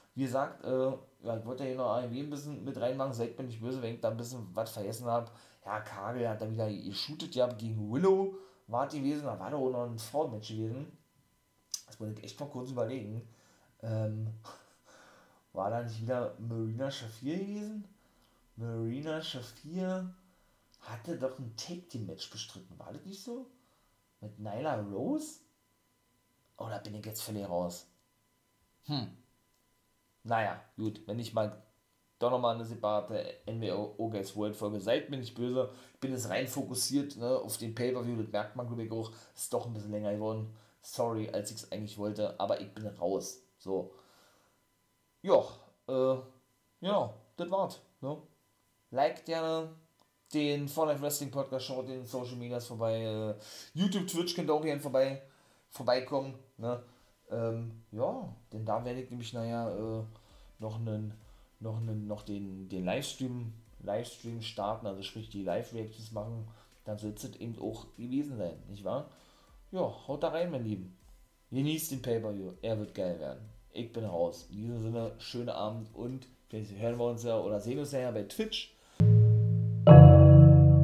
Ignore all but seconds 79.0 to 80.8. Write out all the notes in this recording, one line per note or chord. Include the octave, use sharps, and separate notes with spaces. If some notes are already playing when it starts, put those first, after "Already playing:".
Already playing: A2 E3
F2 C#3 E3